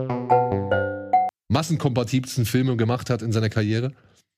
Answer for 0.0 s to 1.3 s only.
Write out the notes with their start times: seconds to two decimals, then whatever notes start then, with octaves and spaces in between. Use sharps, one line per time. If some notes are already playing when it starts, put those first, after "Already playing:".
Already playing: C3
0.09 B2
0.30 B2 B4 F#5 A5
0.51 G2
0.71 G2 C5
1.13 F#5